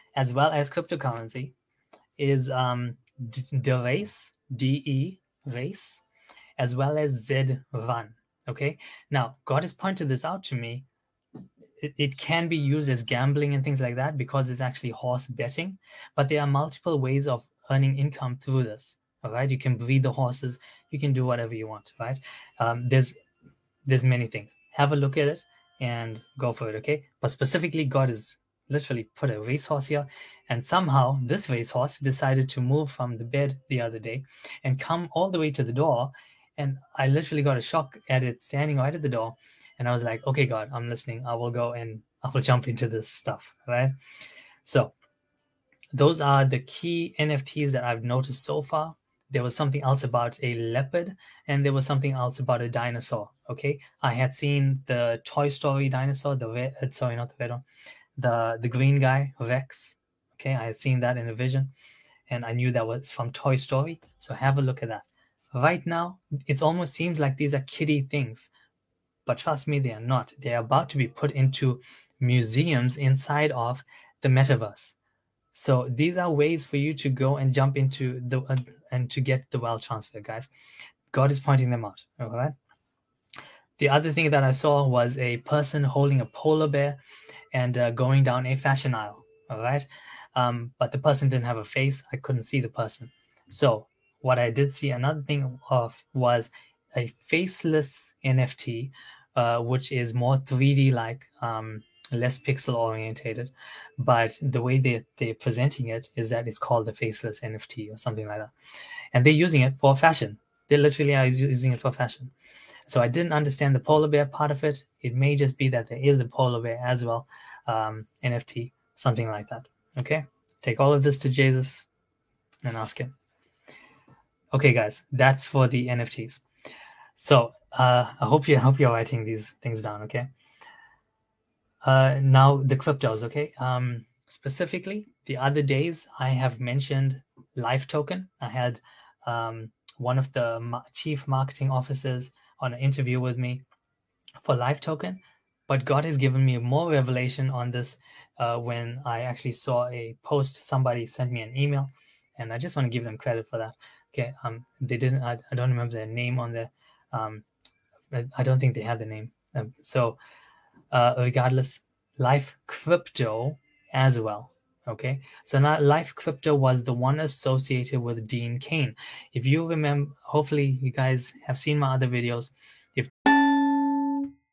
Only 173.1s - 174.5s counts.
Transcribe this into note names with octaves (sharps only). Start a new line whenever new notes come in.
C#4 A5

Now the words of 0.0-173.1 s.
as well as cryptocurrency, is um, the race, DE race, as well as ZED RUN. Okay. Now, God has pointed this out to me it, it can be used as gambling and things like that because it's actually horse betting but there are multiple ways of earning income through this all right? You can breed the horses you can do whatever you want right? Um, there's there's many things. Have a look at it and go for it okay? But specifically god has literally put a racehorse here and somehow this racehorse decided to move from the bed the other day and come all the way to the door and i literally got a shock at it standing right at the door and I was like, okay, God, I'm listening. I will go and I will jump into this stuff, right? So those are the key NFTs that I've noticed so far. There was something else about a leopard, and there was something else about a dinosaur. Okay, I had seen the Toy Story dinosaur, the uh, sorry, not the the the green guy Rex. Okay, I had seen that in a vision, and I knew that was from Toy Story. So have a look at that. Right now, it almost seems like these are kiddie things, but trust me, they are not. They are about to be put into museums inside of the metaverse. So these are ways for you to go and jump into the uh, and to get the wealth transfer, guys. God is pointing them out. All right. The other thing that I saw was a person holding a polar bear and uh, going down a fashion aisle. All right. Um, but the person didn't have a face. I couldn't see the person. So what I did see another thing of was a faceless NFT uh, which is more 3D like, um, less pixel orientated. But the way they, they're presenting it is that it's called the faceless NFT or something like that. And they're using it for fashion. They literally are using it for fashion. So I didn't understand the polar bear part of it. It may just be that there is a polar bear as well, um, NFT, something like that. Okay, take all of this to Jesus and ask him. Okay, guys, that's for the NFTs. So uh, I hope you I hope you're writing these things down. Okay. Uh, now the cryptos. Okay. Um, specifically, the other days I have mentioned Life Token. I had um, one of the ma- chief marketing officers on an interview with me for Life Token, but God has given me more revelation on this uh, when I actually saw a post. Somebody sent me an email, and I just want to give them credit for that. Okay. Um, they didn't. I, I don't remember their name on there. Um, I don't think they had the name. Um, so, uh, regardless, Life Crypto as well. Okay, so now Life Crypto was the one associated with Dean Cain. If you remember, hopefully you guys have seen my other videos. If